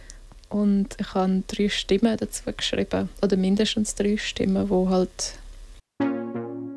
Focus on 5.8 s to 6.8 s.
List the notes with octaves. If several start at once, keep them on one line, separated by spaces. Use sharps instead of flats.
A#2 C#4
A#2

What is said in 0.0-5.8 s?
und ich habe drei Stimmen dazu geschrieben, oder mindestens drei Stimmen, die halt